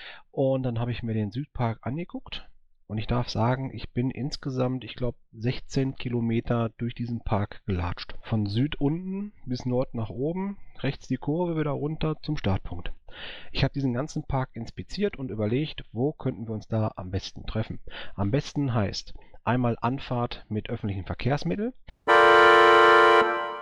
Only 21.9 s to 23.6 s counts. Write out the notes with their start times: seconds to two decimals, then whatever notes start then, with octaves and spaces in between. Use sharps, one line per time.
22.08 F4 A4 A#4 D5 G5 B5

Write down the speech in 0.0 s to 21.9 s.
Und dann habe ich mir den Südpark angeguckt und ich darf sagen, ich bin insgesamt, ich glaube, 16 Kilometer durch diesen Park gelatscht. Von Süd unten bis Nord nach oben, rechts die Kurve wieder runter zum Startpunkt. Ich habe diesen ganzen Park inspiziert und überlegt, wo könnten wir uns da am besten treffen. Am besten heißt einmal Anfahrt mit öffentlichen Verkehrsmitteln,